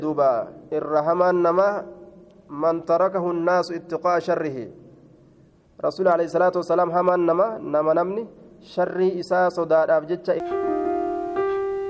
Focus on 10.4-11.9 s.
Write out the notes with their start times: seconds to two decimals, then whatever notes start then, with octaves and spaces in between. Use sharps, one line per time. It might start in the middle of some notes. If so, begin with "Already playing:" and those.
Already playing: F4
10.51 G4
10.63 F4
10.68 D#4
10.85 F4
11.36 G4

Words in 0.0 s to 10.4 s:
duuba irra hamaan nama man tarakahu nnaasu ittiqaa sharrihi rasuul alayhi salaatu wasalaam hamaan nama nama namni sharrii isaa sodaadhaaf jecha